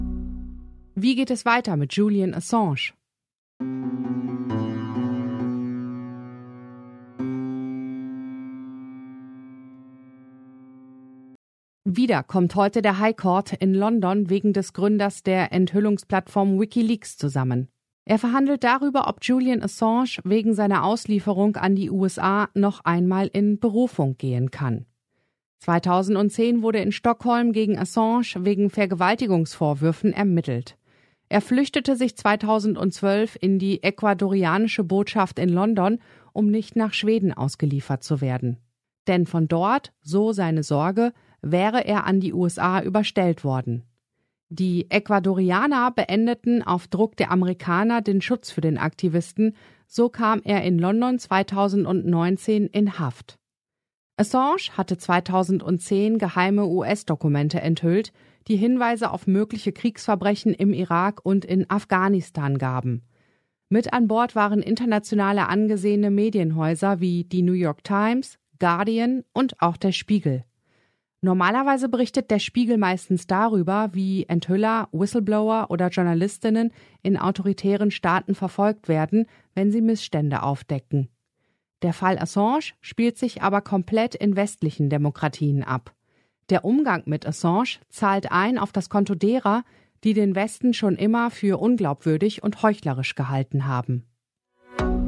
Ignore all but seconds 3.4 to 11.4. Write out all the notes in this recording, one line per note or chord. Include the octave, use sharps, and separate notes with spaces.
C3
B2
B2
B2
A2
B2
B2
C3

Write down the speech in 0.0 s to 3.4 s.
Wie geht es weiter mit Julian Assange?